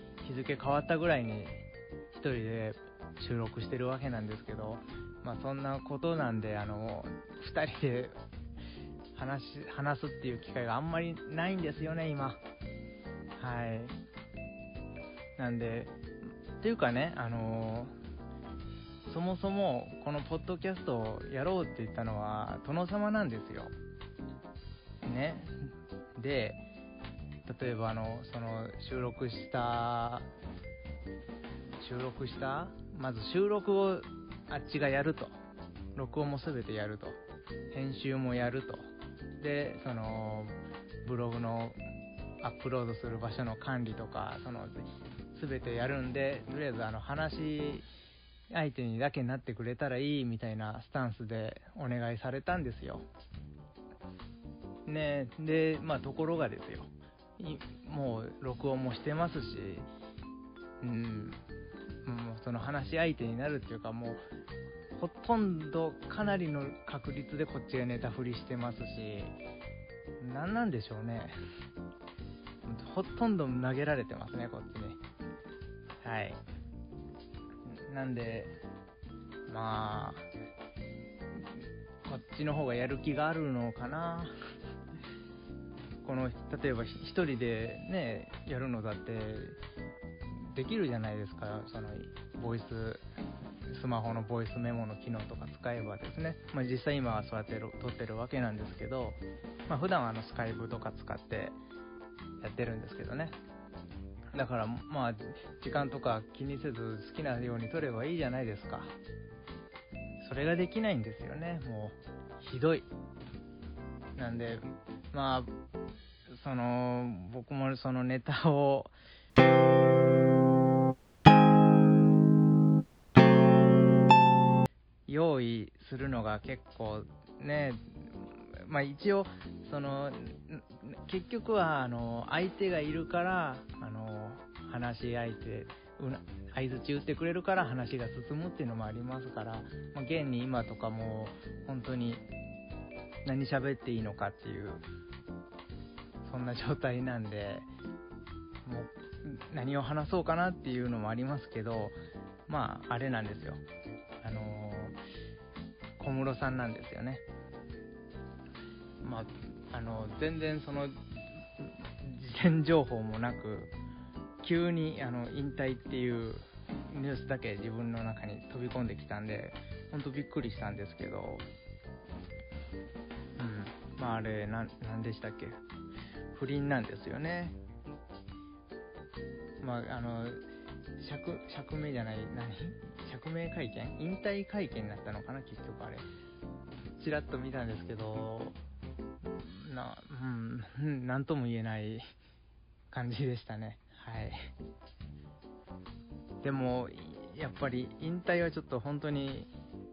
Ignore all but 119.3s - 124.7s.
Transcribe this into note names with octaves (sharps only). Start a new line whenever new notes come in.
C3 E3 C4
D#3 G#3 C4 G#5
C3 F#3 A3 C4
A5